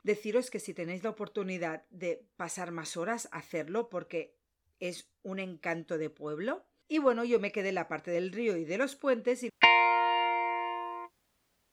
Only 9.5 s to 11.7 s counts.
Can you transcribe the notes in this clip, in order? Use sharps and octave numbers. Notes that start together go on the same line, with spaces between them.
F4 A#4